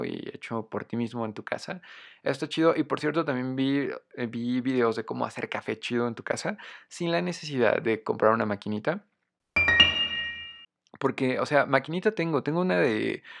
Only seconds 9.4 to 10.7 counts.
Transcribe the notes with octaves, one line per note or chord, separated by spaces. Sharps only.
D7
A#6
F7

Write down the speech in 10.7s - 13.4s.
Porque, o sea, maquinita tengo, tengo una de,